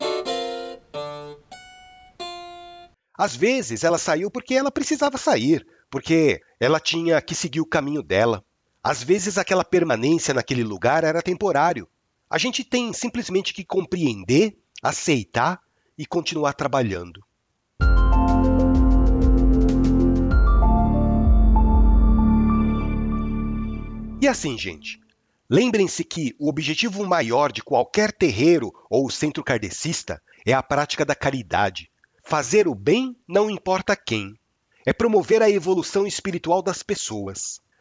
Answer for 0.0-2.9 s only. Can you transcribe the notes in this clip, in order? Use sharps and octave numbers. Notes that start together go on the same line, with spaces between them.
D4 D#4 F4 F#4 A4
C4 F4 A#4 B4 F5
D3
F#5
F4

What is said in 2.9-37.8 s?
Às vezes ela saiu porque ela precisava sair, porque ela tinha que seguir o caminho dela. Às vezes aquela permanência naquele lugar era temporário. A gente tem simplesmente que compreender, aceitar e continuar trabalhando. E assim, gente, lembrem-se que o objetivo maior de qualquer terreiro ou centro kardecista é a prática da caridade. Fazer o bem não importa quem. É promover a evolução espiritual das pessoas.